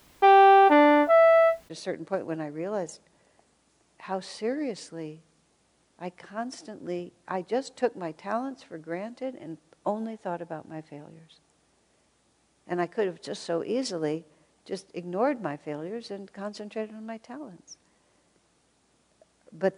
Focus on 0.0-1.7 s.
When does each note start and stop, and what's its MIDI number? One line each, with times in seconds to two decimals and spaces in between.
0.23 0.68 67
0.70 1.02 62
1.09 1.52 76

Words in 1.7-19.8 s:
a certain point when I realized how seriously I constantly, I just took my talents for granted and only thought about my failures. And I could have just so easily just ignored my failures and concentrated on my talents. But